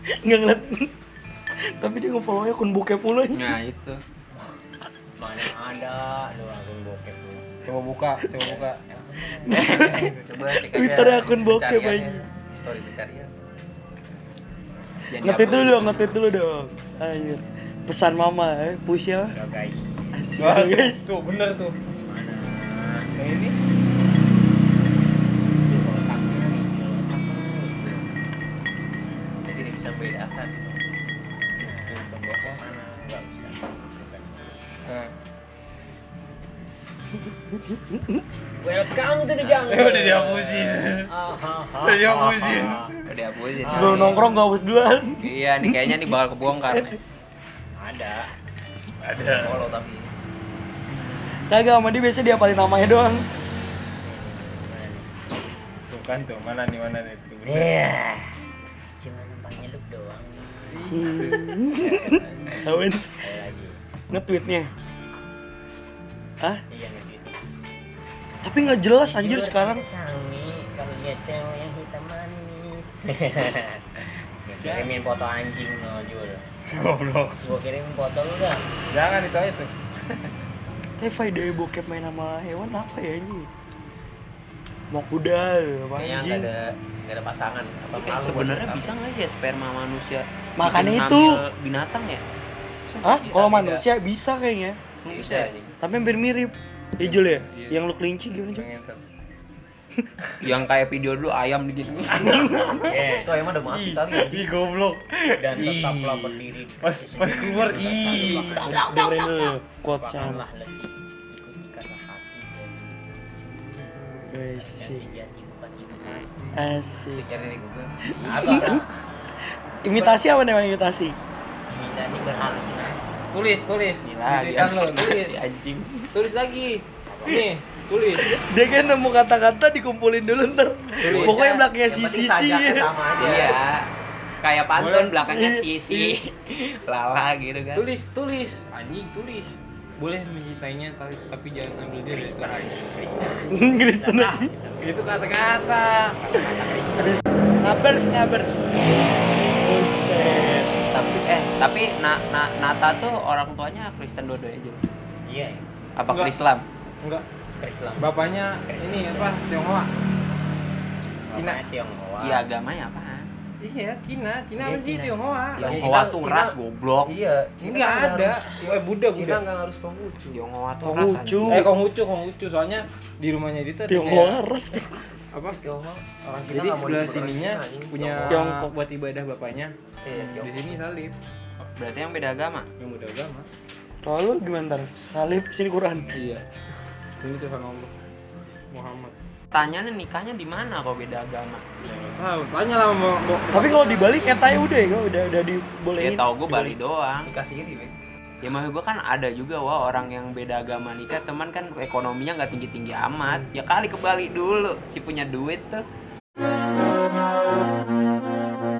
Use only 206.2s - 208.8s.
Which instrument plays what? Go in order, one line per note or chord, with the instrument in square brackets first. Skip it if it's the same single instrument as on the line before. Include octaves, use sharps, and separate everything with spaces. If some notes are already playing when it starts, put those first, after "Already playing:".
[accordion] A#2 [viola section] C#4 F4
[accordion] F#3 [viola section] C4 D#4
[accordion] F#3 [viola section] C4
[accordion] A#2
[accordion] A#2 [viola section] A#3
[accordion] A#2 [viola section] C4
[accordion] A#2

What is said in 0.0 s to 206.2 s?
Nggak ngeliat tapi dia nge-follow akun bokep mulu aja Nah itu. Mana ada lu akun bokep lu Coba buka, coba buka. coba cek aja. Twitter akun bokep aja. story pencarian. Apa? dulu dong nge-tweet dulu dong. Ayo pesan mama eh push ya. Guys. Asik. Wah, guys. Tuh bener tuh. mana? Ini Udah dihapusin. Udah dihapusin. sebelum nongkrong gak hapus duluan Iya nih kayaknya nih bakal kebongkar nih. ada ada. follow tapi kagak sama dia biasa dia paling namanya doang Tuh kan tuh, mana nih mana nih tuh. Iya. Cuma numpang nyelup doang. Lagi. nge-tweetnya Hah? Iya nge-tweet. Tapi nggak jelas anjir sekarang kalau dia cewek kirimin foto anjing no Jul. Goblok. Gua kirimin foto lu dah. Jangan itu aja tuh. Tapi faedah bokep main sama hewan apa ya anjing? Mau kuda, apa anjing ada nggak ada pasangan apa Eh, malu sebenarnya bisa nggak sih ya sperma manusia Makanya itu. binatang ya? Hah? Kalau manusia bisa kayaknya bisa. Tapi hampir mirip Ya Jul ya? Iya. Yang lu kelinci gimana Jul? Yang kayak video dulu ayam gitu. Eh, itu emang udah mati kali ya Ih, goblok. dan tetaplah berdiri. di Pas pas keluar ih. Dengerin sejati bukan imitasi. Asik ada Imitasi apa namanya imitasi? imitasi berhalusinasi. Tulis, tulis. Gila, tulis. si anjing. Tulis lagi. Nih, tulis. Dia kan nemu kata-kata dikumpulin dulu ntar Pokoknya belakangnya penting sisi-sisi sajaknya sama aja Iya. Kayak pantun Boleh. belakangnya Iya. sisi lala gitu kan. Tulis, tulis. Anjing, tulis. Boleh mencintainya tapi, tapi jangan ambil dia Kristen aja. Kristen Nah, Itu kata-kata. Ngabers, ngabers Buset Tapi eh tapi na, na, Nata tuh orang tuanya Kristen dua-duanya aja. Iya, Apa. Islam? Enggak. Islam. Bapaknya ini apa? Tionghoa. Cina. Tionghoa. Iya agamanya apa? Iya, Cina. Cina Iya, apa sih Cina. Tionghoa? Yang Cina- Hoa tuh Cina- ras goblok. iya Cina Enggak kan ada. harus- Eh, Buddha, Cina Buddha. nggak harus Konghucu Tionghoa tuh Konghucu. ras anjing. Eh, Konghucu, Konghucu. Soalnya di rumahnya dia tuh ada Tionghoa ras apa? Tionghoa orang Cina Jadi sebelah sininya Cina, punya Tiongkok. buat ibadah bapaknya. Iya, Di sini salib. Berarti yang beda agama. Yang muda agama. Kalau lu gimana ntar? Salib sini Quran Iya. Tuh sama Allah. Muhammad Tanya nih nikahnya di mana kok beda agama? tahu tanya lah mau, mau Tapi kalau dibalik katanya udah ya, udah udah Ya dibolehin. tau gue Bali doang. dikasih ini Bang. Ya maksud gue kan ada juga wah orang yang beda agama nikah teman kan ekonominya nggak tinggi tinggi amat. Ya kali ke Bali dulu si punya duit tuh.